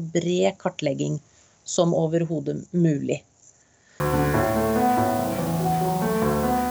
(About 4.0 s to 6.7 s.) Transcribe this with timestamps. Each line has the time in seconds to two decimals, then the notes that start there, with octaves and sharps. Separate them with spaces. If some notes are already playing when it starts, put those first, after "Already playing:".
Already playing: D2
4.13 D3
4.34 A2
4.56 A3
4.76 B3
4.97 A2
5.18 F#1
5.39 E2
5.59 F#4
5.81 F#3
6.02 A3
6.22 D2
6.43 B3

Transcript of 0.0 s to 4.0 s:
bred kartlegging som overhodet mulig.